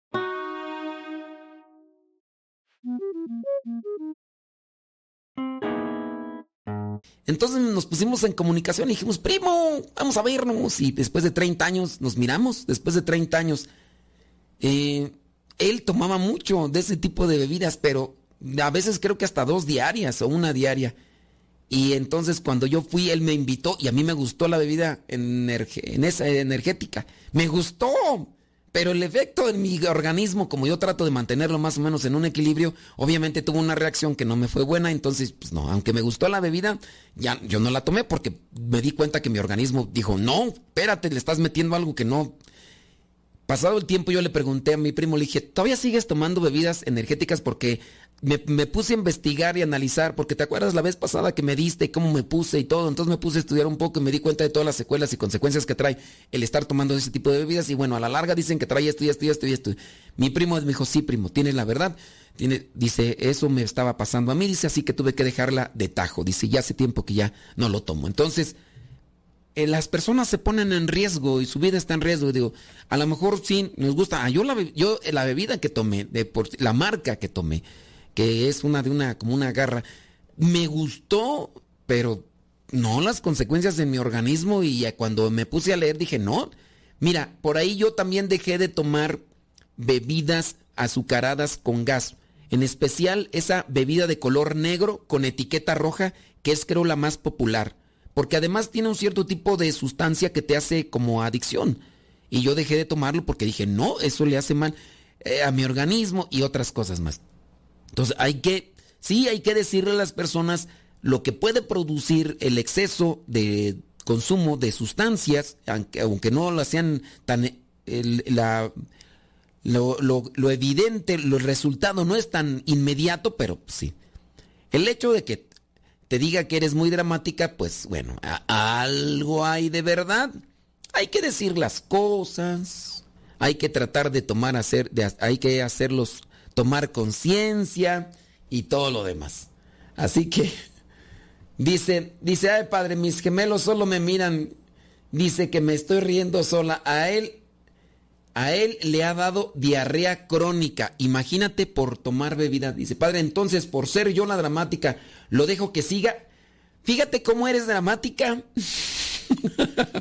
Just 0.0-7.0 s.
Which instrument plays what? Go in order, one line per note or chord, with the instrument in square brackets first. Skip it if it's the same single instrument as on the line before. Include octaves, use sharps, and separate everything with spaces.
[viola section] D#4 [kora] F#4
[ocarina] B3
G4
E4
A#3
C#5
A#3
G#4
D#4
[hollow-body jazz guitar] C4
A#3 B3 D#4 E4 G#4
G#2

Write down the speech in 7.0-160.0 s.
Entonces nos pusimos en comunicación y dijimos, primo, vamos a vernos. Y después de 30 años nos miramos, después de 30 años. Eh, él tomaba mucho de ese tipo de bebidas, pero a veces creo que hasta dos diarias o una diaria. Y entonces cuando yo fui, él me invitó y a mí me gustó la bebida en esa energética. Me gustó. Pero el efecto en mi organismo, como yo trato de mantenerlo más o menos en un equilibrio, obviamente tuvo una reacción que no me fue buena. Entonces, pues no, aunque me gustó la bebida, ya yo no la tomé porque me di cuenta que mi organismo dijo, no, espérate, le estás metiendo algo que no, Pasado el tiempo yo le pregunté a mi primo, le dije, ¿todavía sigues tomando bebidas energéticas? Porque me, puse a investigar y analizar, porque te acuerdas la vez pasada que me diste y cómo me puse y todo, entonces me puse a estudiar un poco y me di cuenta de todas las secuelas y consecuencias que trae el estar tomando ese tipo de bebidas y bueno, a la larga dicen que trae esto y esto y esto y esto. Mi primo me dijo, sí primo, tienes la verdad. Tiene, dice, eso me estaba pasando a mí, dice, así que tuve que dejarla de tajo. Dice, ya hace tiempo que ya no lo tomo. Entonces, eh, las personas se ponen en riesgo y su vida está en riesgo. Digo, a lo mejor sí nos gusta. Ah, yo la, yo la bebida que tomé, de la marca que tomé, que es una de una como una garra, me gustó, pero no las consecuencias en mi organismo y cuando me puse a leer dije, no, mira, por ahí yo también dejé de tomar bebidas azucaradas con gas. En especial esa bebida de color negro con etiqueta roja, que es creo la más popular porque además tiene un cierto tipo de sustancia que te hace como adicción. Y yo dejé de tomarlo porque dije, no, eso le hace mal eh, a mi organismo y otras cosas más. Entonces hay que, sí, hay que decirle a las personas lo que puede producir el exceso de consumo de sustancias, aunque, aunque no lo sean tan... la, lo, lo, evidente, el resultado no es tan inmediato, pero sí. El hecho de que te diga que eres muy dramática, pues bueno, algo hay de verdad. Hay que decir las cosas, hay que tratar de tomar, hacer, hay que hacerlos tomar conciencia y todo lo demás. Así que dice, dice, ay padre, mis gemelos solo me miran, dice que me estoy riendo sola. A él, a él le ha dado diarrea crónica. Imagínate por tomar bebida. Dice, padre, entonces por ser yo la dramática, lo dejo que siga. Fíjate cómo eres dramática.